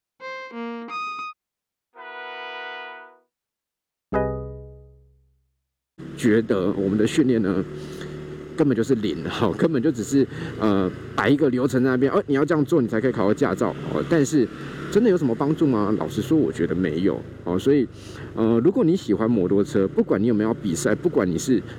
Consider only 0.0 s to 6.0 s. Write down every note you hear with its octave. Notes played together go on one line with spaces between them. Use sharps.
C5
A#3
D#6
B3 E4 F#4 A#4 B4
C2 C3 G#4 B4 D#5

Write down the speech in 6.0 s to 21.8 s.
觉得我们的训练呢，根本就是零哈， 根本就只是呃摆一个流程在那边，哦，你要这样做你才可以考到驾照哦。但是真的有什么帮助吗？老实说，我觉得没有哦。所以呃，如果你喜欢摩托车，不管你有没有比赛，不管你是。